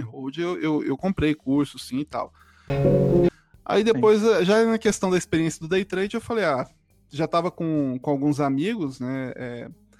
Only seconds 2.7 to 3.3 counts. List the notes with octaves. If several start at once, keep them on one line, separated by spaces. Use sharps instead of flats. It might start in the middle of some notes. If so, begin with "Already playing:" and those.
Already playing: C#3
F#3 C#4 F#4 B4
F3